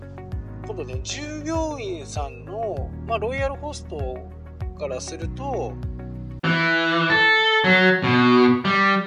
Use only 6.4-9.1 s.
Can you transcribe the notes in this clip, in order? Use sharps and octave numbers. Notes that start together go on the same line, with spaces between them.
E3
A4
F#3
B2
G3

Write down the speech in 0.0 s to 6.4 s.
今度ね従業員さんの、まあ、ロイヤルホストからすると